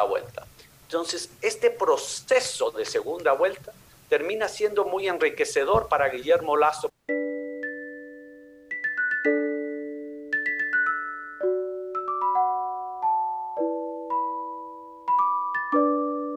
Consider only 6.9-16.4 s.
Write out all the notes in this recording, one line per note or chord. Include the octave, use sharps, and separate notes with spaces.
D4 B4 D5 B6
A6
B6
A6
F#6
A6
D4 A4 D5 B6
A6
B6
A6
F#6
E6
F#4 D5
E6
D6
B5
F#5
A5
E4 B4 D5
B5
B5
D6
A6
D4 B4 D5 D6